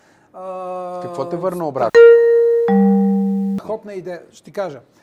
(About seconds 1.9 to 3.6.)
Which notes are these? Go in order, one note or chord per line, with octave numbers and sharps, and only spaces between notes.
A#4
G3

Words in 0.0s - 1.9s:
А, Какво те върна обратно?